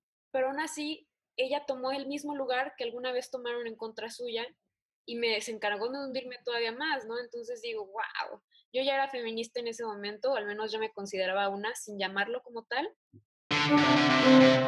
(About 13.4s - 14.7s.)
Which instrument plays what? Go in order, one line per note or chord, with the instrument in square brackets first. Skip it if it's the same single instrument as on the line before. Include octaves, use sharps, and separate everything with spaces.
[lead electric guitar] D3
[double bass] D4
[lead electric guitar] D3
C3
D3
C3
[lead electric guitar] D3 [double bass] C4
[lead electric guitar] C3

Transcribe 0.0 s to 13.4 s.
pero aún así ella tomó el mismo lugar que alguna vez tomaron en contra suya y me se encargó de hundirme todavía más, ¿no? Entonces digo, wow, yo ya era feminista en ese momento, o al menos yo me consideraba una, sin llamarlo como tal,